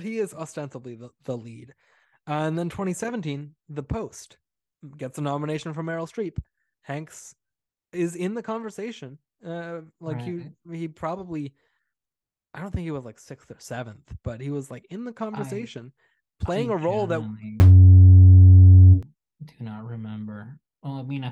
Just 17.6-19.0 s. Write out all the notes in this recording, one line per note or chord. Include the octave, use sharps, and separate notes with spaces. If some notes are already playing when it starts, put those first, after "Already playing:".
Already playing: F#2